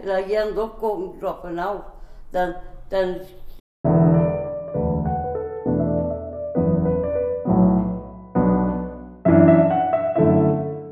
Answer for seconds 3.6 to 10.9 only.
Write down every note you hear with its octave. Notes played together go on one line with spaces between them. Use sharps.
E1 E2 D3 B3 E5
D5
D5
D5
E1 D2 D3 B4
F#5
B4
A4
E2 B2 A3 D4 B4
E5
D5
D5
E5
D5
F#1 E2 E3 B3 B4
B4
D5
B4
B1 A2 F#3 B3
B1 B2 B3 D4
F#2 E3 D4 E5
E5
F#5
E5
F#2 D3 A3 E4 E5